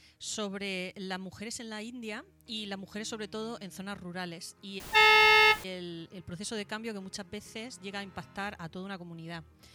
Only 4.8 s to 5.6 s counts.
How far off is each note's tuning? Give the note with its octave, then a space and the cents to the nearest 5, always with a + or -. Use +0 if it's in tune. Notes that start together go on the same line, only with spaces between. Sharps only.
A4 -40 A5 +45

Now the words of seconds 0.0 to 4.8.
sobre las mujeres en la India y las mujeres sobre todo en zonas rurales y